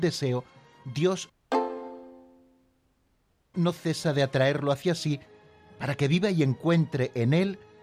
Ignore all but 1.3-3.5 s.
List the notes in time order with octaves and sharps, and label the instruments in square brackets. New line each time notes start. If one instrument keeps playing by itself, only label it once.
[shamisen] C4 F4 A4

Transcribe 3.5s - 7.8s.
no cesa de atraerlo hacia sí para que viva y encuentre en él